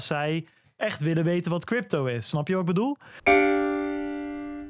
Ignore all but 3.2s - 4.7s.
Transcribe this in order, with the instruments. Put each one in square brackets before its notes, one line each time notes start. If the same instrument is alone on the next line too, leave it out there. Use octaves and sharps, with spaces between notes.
[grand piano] D4 G4 F5 C#7 D7